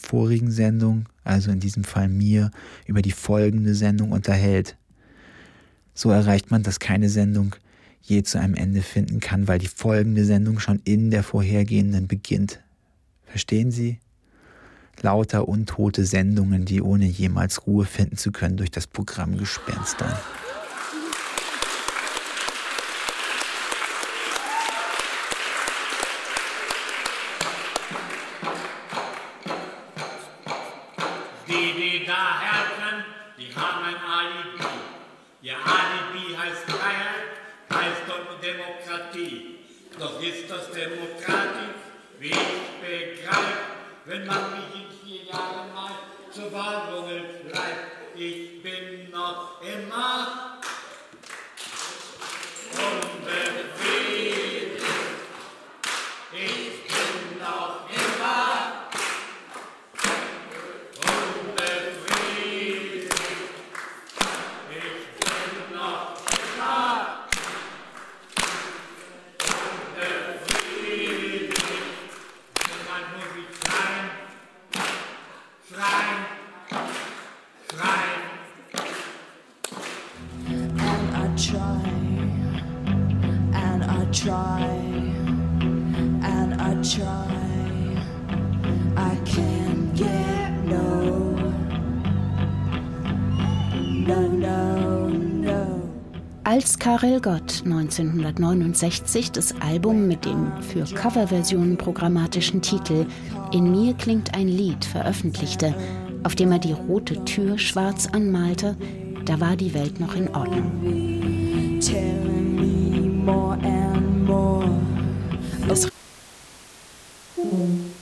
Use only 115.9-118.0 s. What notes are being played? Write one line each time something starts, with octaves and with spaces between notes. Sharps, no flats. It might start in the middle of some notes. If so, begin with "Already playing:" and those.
F4
G#3
F#3
F3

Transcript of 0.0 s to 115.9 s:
vorigen Sendung, also in diesem Fall mir, über die folgende Sendung unterhält. So erreicht man, dass keine Sendung je zu einem Ende finden kann, weil die folgende Sendung schon in der vorhergehenden beginnt. Verstehen Sie? Lauter untote Sendungen, die ohne jemals Ruhe finden zu können durch das Programm gespenstern. Die, die da herren, die haben ein Alibi. Ihr Alibi heißt Freiheit, heißt doch Demokratie. Doch ist das demokratisch, wie ich begreife, wenn man zur Wahlgungel bleibt. Ich bin noch immer Karel Gott 1969 das Album mit dem für Coverversionen programmatischen Titel In mir klingt ein Lied veröffentlichte, auf dem er die rote Tür schwarz anmalte, da war die Welt noch in Ordnung. Das